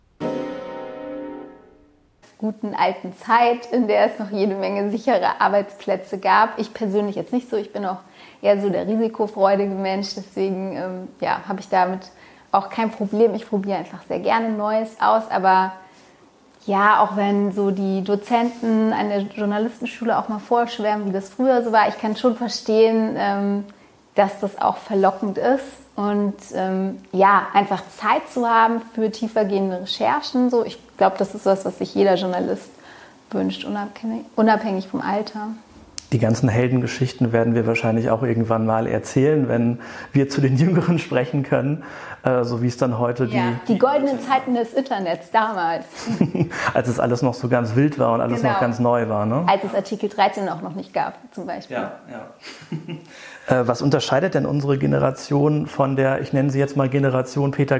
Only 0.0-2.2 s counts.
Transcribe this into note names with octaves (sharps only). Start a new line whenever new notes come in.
D3 F#3 G#3 B3 C4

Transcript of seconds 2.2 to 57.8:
guten alten Zeit, in der es noch jede Menge sichere Arbeitsplätze gab. Ich persönlich jetzt nicht so. Ich bin auch eher so der risikofreudige Mensch. Deswegen ähm, ja, habe ich damit auch kein Problem. Ich probiere einfach sehr gerne Neues aus. Aber ja, auch wenn so die Dozenten an der Journalistenschule auch mal vorschwärmen, wie das früher so war, ich kann schon verstehen, ähm, dass das auch verlockend ist. Und ähm, ja, einfach Zeit zu haben für tiefergehende Recherchen. So, ich glaube, das ist was, was sich jeder Journalist wünscht, unabhängig, unabhängig vom Alter. Die ganzen Heldengeschichten werden wir wahrscheinlich auch irgendwann mal erzählen, wenn wir zu den Jüngeren sprechen können, äh, so wie es dann heute ja, die... Die goldenen Zeiten des Internets damals. Als es alles noch so ganz wild war und alles genau. noch ganz neu war. Ne? Als es Artikel 13 auch noch nicht gab, zum Beispiel. Ja, ja. Äh, was unterscheidet denn unsere Generation von der, ich nenne sie jetzt mal Generation Peter